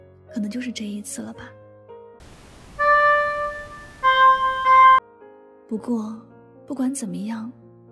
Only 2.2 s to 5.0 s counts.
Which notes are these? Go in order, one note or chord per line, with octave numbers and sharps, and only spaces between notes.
D5
C5
C5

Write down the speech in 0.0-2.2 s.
可能就是这一次了吧。